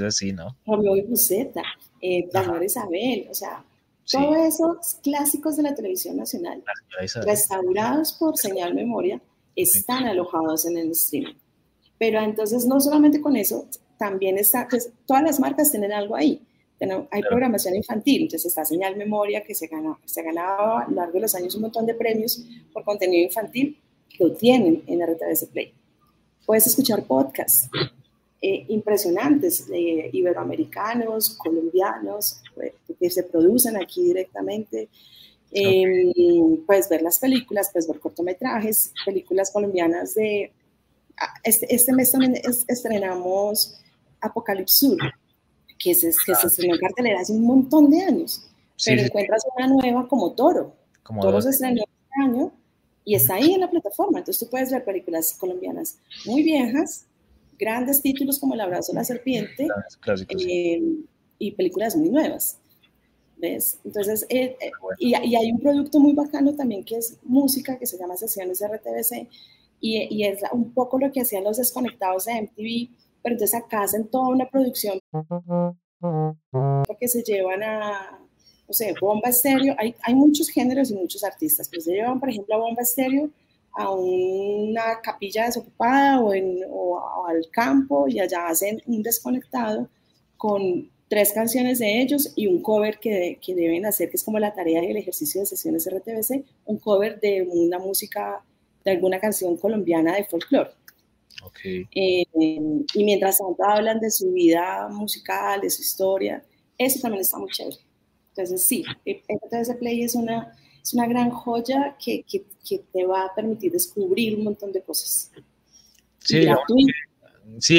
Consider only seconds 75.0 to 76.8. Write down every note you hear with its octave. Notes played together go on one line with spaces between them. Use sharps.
D#3
F3
F3
F3
D#3
C3
C#3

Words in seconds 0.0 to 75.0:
así, ¿no? Romeo y Buceta, eh, Isabel, o sea, todos esos clásicos de la televisión nacional, restaurados por señal memoria, están alojados en el streaming. Pero entonces no solamente con eso, también está, pues todas las marcas tienen algo ahí. Hay programación infantil, entonces está señal memoria que se, gana, se ganaba a lo largo de los años un montón de premios por contenido infantil, lo tienen en RTVS Play. Puedes escuchar podcasts eh, impresionantes, eh, iberoamericanos, colombianos, pues, que se producen aquí directamente. Em, puedes ver las películas, puedes ver cortometrajes, películas colombianas de... Ah, este, este mes también estrenamos Apocalipsis que se, que se estrenó en cartelera hace un montón de años, pero encuentras una nueva como Toro. Como Toro se estrenó este año y está ahí en la plataforma, entonces tú puedes ver películas colombianas muy viejas, grandes títulos como El abrazo de la serpiente eh, y películas muy nuevas. ¿Ves? Entonces, eh, eh, y, y, hay un producto muy bacano también que es música, que se llama Sesiones RTBC, y, y es un poco lo que hacían los desconectados de MTV, pero entonces acá hacen toda una producción